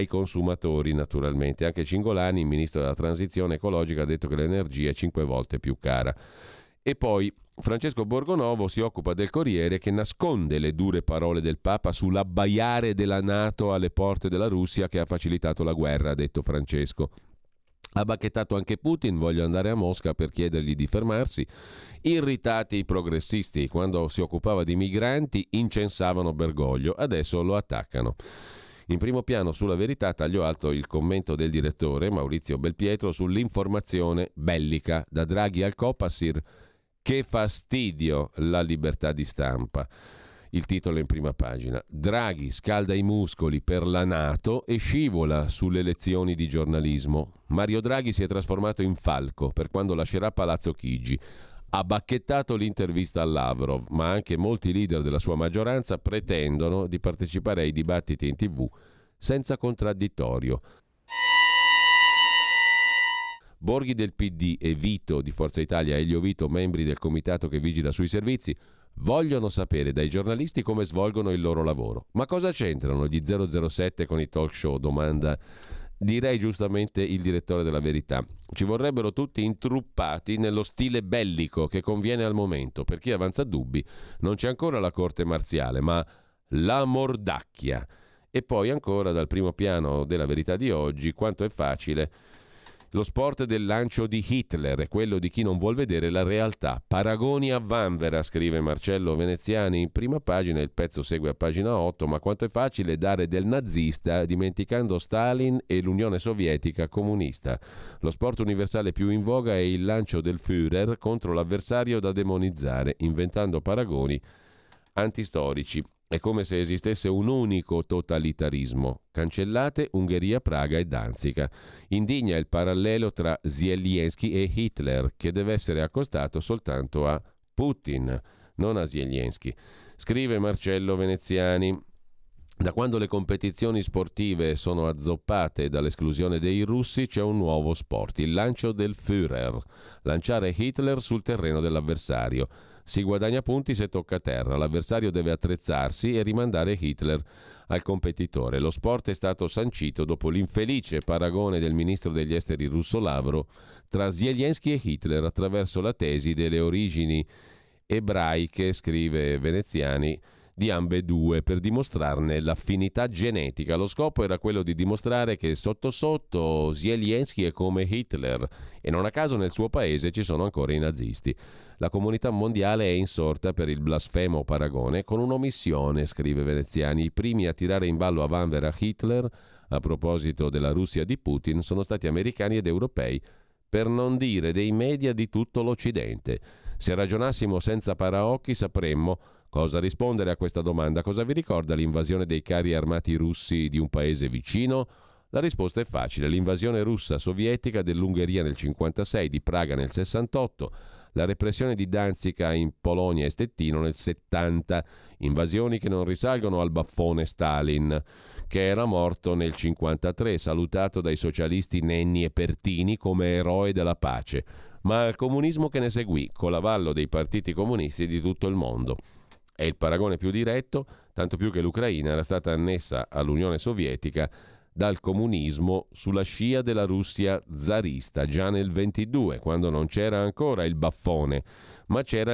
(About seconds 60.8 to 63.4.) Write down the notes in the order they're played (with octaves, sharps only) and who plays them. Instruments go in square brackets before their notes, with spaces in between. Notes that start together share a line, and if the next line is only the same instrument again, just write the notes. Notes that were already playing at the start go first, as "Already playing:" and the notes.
[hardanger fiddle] A#5 B5